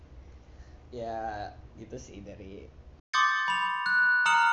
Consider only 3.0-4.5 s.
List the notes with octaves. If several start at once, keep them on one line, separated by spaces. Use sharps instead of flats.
C6 D6 D#6 G6 A6 C#7
B5 F7
F#6
A#5 D#6 F6 C#7 E7 F#7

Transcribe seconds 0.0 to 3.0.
Ya gitu sih dari